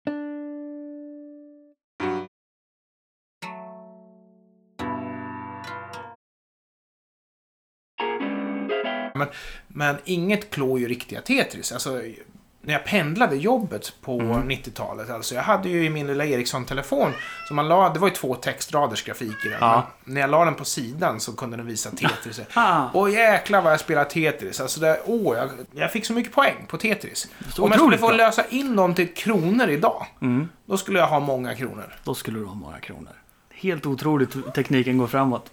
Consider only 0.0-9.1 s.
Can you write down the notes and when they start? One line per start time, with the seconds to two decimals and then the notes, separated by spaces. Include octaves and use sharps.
0.07 D4
2.00 G2 F#3 F#4
3.42 F#3 A3
4.79 G2 B2 E4
5.64 F4 B4
5.93 A#3
8.00 A#2 A#3 G#4 F#5 G#5 A#5
8.20 D3 G3 G#3 B3 C#4
8.69 G#4 C5 E5 F5
8.83 G#2 B3 C#5 E5 F5 G5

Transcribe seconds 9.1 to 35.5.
Men, men inget klår ju riktiga Tetris. Alltså, när jag pendlade jobbet på 90-talet. Alltså, jag hade ju i min lilla Ericsson-telefon. Så man la, det var ju två textraders grafik i den. Ja. När jag la den på sidan så kunde den visa Tetris. Ah. Åh jäklar vad jag spelar Tetris. Alltså det, åh, jag, jag fick så mycket poäng på Tetris. Om jag skulle få lösa in dem till kronor idag. Mm. Då skulle jag ha många kronor. Då skulle du ha många kronor. Helt otroligt tekniken går framåt.